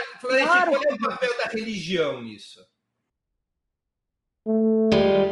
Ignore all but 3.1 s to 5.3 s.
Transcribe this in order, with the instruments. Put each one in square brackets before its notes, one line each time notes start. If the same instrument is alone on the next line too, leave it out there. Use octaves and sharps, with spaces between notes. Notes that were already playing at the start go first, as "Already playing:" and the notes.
[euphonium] A3
[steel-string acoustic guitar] G3 G#3 F4